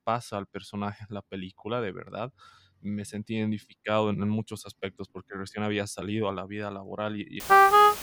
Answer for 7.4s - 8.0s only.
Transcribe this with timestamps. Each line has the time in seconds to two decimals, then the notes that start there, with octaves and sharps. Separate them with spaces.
7.50 G4
7.72 G#4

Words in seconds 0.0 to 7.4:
pasa al personaje en la película, de verdad. Me sentí identificado en, muchos aspectos porque recién había salido a la vida laboral y,